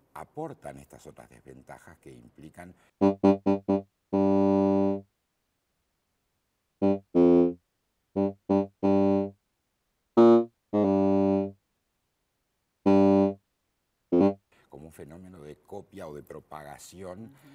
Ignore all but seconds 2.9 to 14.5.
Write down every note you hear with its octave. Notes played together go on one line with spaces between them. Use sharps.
G2
G2
G2
G2
G2
G2
F2
G2
G2
G2
A#2
G#2
G2
G2
F2
G2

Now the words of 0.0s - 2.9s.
aportan estas otras desventajas que implican